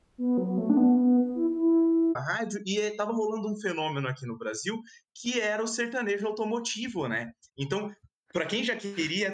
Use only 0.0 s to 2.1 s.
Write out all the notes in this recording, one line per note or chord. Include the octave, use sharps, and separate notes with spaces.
B3
F#3
A3
D4
B3
B3
E4
E4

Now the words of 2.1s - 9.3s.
a rádio e estava rolando um fenômeno aqui no Brasil que era o sertanejo automotivo, né? Então, para quem já queria